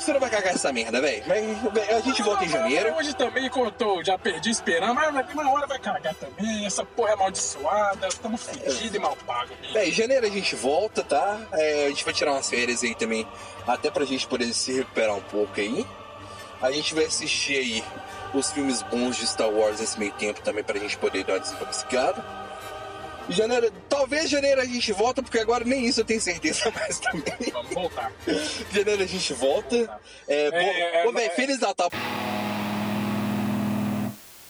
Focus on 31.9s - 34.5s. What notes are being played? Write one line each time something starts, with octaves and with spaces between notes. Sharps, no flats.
G#2 B2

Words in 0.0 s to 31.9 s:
você não vai cagar essa merda, velho. A gente volta em janeiro. Hoje também, tô, já perdi esperando, mas uma hora vai cagar também. Essa porra é amaldiçoada, estamos fedidos e mal pagos. Véi, em janeiro a gente volta, tá? É, a gente vai tirar umas férias aí também, até pra gente poder se recuperar um pouco aí. A gente vai assistir aí os filmes bons de Star Wars nesse meio tempo também pra gente poder dar uma desintoxicada. Janeiro, tal- Talvez janeiro a gente volta, porque agora nem isso eu tenho certeza mais também. Vamos voltar. janeiro a gente volta. É, bom, É, bom, véi, é, Feliz Natal